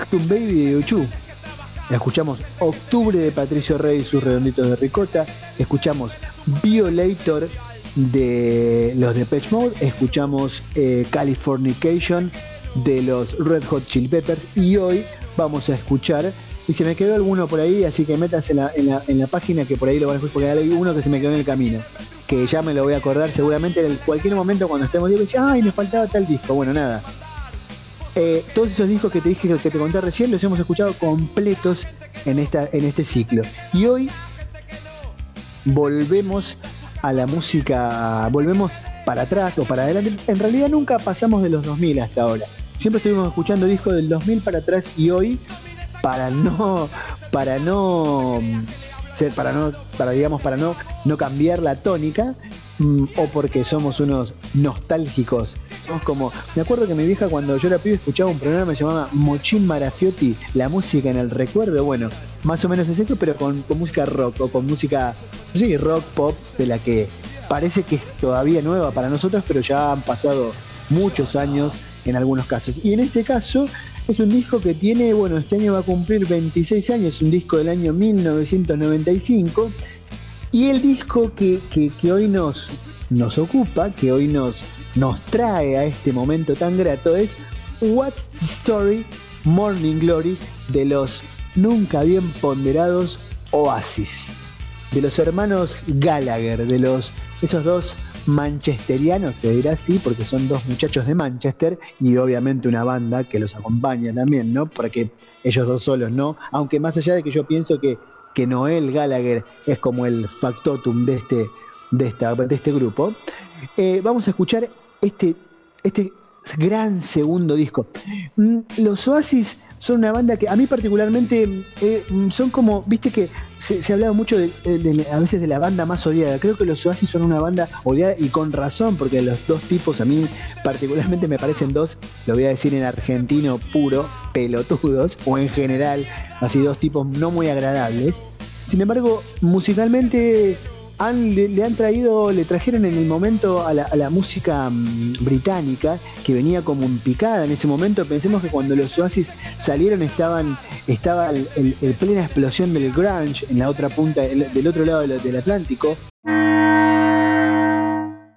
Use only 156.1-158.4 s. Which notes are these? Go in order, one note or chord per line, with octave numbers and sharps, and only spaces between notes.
G#2 A3 D#4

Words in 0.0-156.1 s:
Baby de Yuchu. Escuchamos Octubre de Patricio Rey y sus redonditos de ricota. Escuchamos Violator de los de Patch Mode. Escuchamos eh, Californication de los Red Hot Chili Peppers. Y hoy vamos a escuchar. Y se me quedó alguno por ahí, así que métanse en la, en la, página que por ahí lo van a escuchar, porque hay uno que se me quedó en el camino que ya me lo voy a acordar seguramente en cualquier momento cuando estemos. Yo decía, ay, me faltaba tal disco. Bueno, nada. Eh, todos esos discos que te dije que te conté recién los hemos escuchado completos en, esta, en este ciclo. Y hoy volvemos a la música, volvemos para atrás o para adelante. En realidad nunca pasamos de los 2000 hasta ahora. Siempre estuvimos escuchando discos del 2000 para atrás y hoy para no para no para no, para digamos, para no, no cambiar la tónica, mm, o porque somos unos nostálgicos. Somos como, me acuerdo que mi vieja cuando yo era pibe escuchaba un programa que se llamaba Mochín Marafiotti, la música en el recuerdo, bueno, más o menos es esto, pero con, música rock o con música, sí, rock, pop, de la que parece que es todavía nueva para nosotros, pero ya han pasado muchos años en algunos casos. Y en este caso es un disco que tiene, bueno, este año va a cumplir 26 años, un disco del año 1995. Y el disco que, hoy nos, nos ocupa, que hoy nos, nos trae a este momento tan grato es What's the Story Morning Glory de los nunca bien ponderados Oasis, de los hermanos Gallagher, de los esos dos manchesterianos, se dirá así, porque son dos muchachos de Manchester y obviamente una banda que los acompaña también, ¿no? Porque ellos dos solos, ¿no? Aunque más allá de que yo pienso que, que Noel Gallagher es como el factotum de este, de esta, de este grupo, eh, vamos a escuchar este, este gran segundo disco. Mm, los Oasis son una banda que a mí particularmente eh, son como, viste que se, se hablaba mucho de, a veces de la banda más odiada. Creo que los Oasis son una banda odiada y con razón, porque los dos tipos a mí particularmente me parecen dos, lo voy a decir en argentino puro, pelotudos, o en general, así dos tipos no muy agradables. Sin embargo, musicalmente le, han traído, le trajeron en el momento a la, música mm, británica, que venía como en picada en ese momento. Pensemos que cuando los Oasis salieron estaban, estaba el, plena explosión del grunge en la otra punta, del otro lado del, Atlántico.